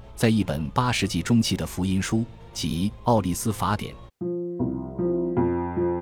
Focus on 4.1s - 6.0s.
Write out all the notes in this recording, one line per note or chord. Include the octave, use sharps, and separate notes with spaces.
F3
C2
F3
F2
F3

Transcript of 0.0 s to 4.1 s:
在一本八世纪中期的福音书即《奥利斯法典》